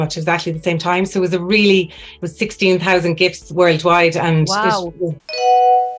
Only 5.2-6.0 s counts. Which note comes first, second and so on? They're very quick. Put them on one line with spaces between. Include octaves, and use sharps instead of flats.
D#5 B4 F#5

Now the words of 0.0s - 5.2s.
much exactly the same time. So it was a really, it was 16,000 gifts worldwide and wow.